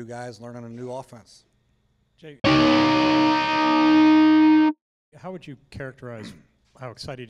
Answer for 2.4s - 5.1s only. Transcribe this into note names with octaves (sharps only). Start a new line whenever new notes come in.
D#4 C#5